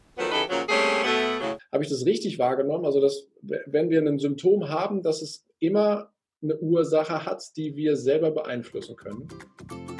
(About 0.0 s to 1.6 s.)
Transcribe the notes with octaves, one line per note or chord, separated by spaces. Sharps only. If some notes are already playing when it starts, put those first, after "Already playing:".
D#3 F3 F#3 A3 B3
C#3 E3 D#4 G4 A4 B4
A#2 C#3 F3 F#3
G3 A3 A#3 C4 C#4 G#4
B2 A3 B3
A2 C#3 F#3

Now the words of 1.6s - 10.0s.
Habe ich das richtig wahrgenommen? Also, dass, wenn wir ein Symptom haben, dass es immer eine Ursache hat, die wir selber beeinflussen können?